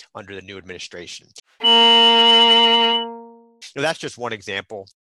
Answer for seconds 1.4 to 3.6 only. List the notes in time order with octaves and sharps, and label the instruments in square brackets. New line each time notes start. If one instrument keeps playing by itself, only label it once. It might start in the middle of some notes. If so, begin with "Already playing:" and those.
[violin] A#3 [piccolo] F#7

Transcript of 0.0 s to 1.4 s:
under the new administration.